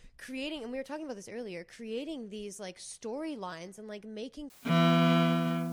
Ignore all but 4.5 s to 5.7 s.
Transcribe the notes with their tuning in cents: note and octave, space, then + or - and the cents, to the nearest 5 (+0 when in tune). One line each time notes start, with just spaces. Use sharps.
E3 +35 B3 +0